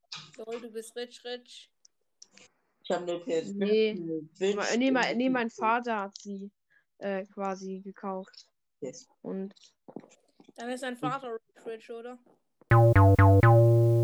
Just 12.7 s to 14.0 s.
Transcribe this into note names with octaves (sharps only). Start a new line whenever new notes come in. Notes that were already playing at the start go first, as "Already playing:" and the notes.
A#2
G2
G2
A#2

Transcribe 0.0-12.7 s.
Lol, du bist rich, rich. Ich habe eine PS5. Nee. Me- Nee, mein, nee, mein. Vater hat sie äh, quasi gekauft. Yes. Und Dann ist dein Vater rich, rich, oder?